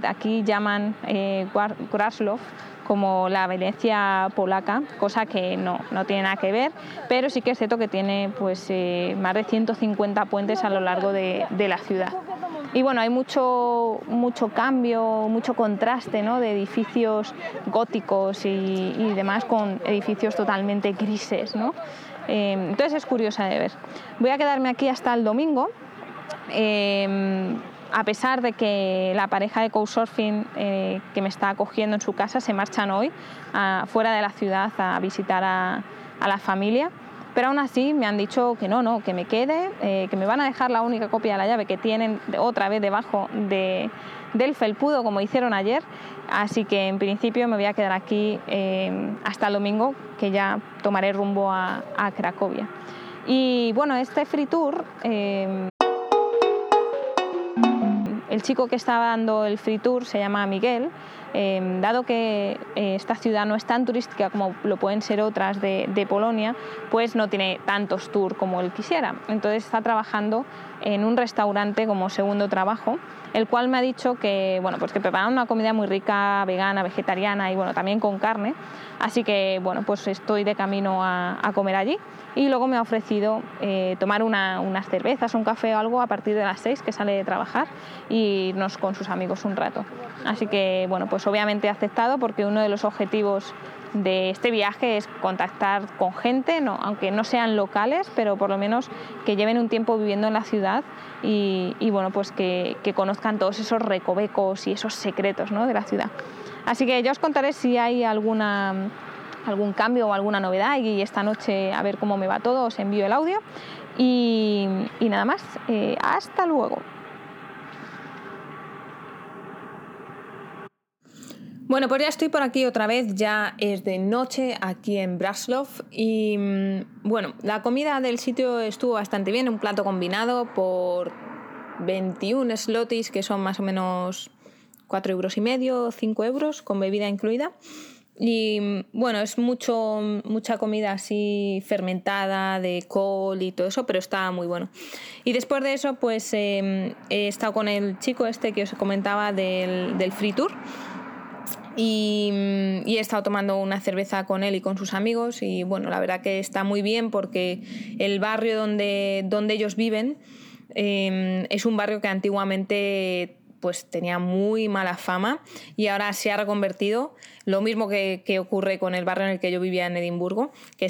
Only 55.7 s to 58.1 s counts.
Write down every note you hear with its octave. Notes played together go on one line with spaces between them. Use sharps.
F#4 A#4
G#4 A#4
A#4
F#4 G#4
G#4 A#4
C#5
C5
F#4
F4
A#3
C4 F#4
G#3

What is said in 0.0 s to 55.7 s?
Aquí llaman eh, Graslov como la Venecia polaca, cosa que no, no tiene nada que ver, pero sí que es cierto que tiene pues, eh, más de 150 puentes a lo largo de, de, la ciudad. Y bueno, hay mucho, mucho cambio, mucho contraste ¿no? de edificios góticos y, y, demás con edificios totalmente grises. ¿no? Eh, entonces es curiosa de ver. Voy a quedarme aquí hasta el domingo. Eh, a pesar de que la pareja de Couchsurfing eh, que me está acogiendo en su casa se marchan hoy fuera de la ciudad a visitar a, la familia, pero aún así me han dicho que no, no, que me quede, eh, que me van a dejar la única copia de la llave que tienen otra vez debajo de, del felpudo como hicieron ayer, así que en principio me voy a quedar aquí eh, hasta el domingo que ya tomaré rumbo a Cracovia. Y bueno, este free tour, eh,